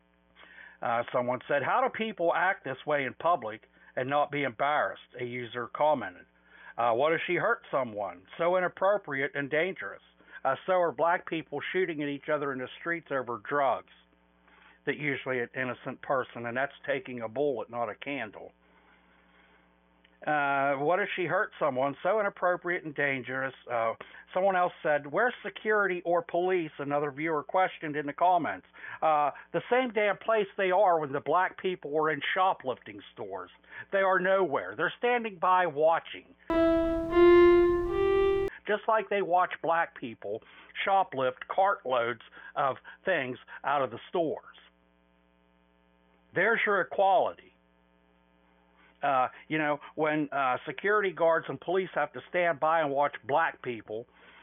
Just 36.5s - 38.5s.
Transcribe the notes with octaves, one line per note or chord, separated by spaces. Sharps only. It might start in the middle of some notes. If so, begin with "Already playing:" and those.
Already playing: E4
F4
G4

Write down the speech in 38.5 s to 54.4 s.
just like they watch black people shoplift cartloads of things out of the stores. There's your equality. Uh, you know, when uh, security guards and police have to stand by and watch black people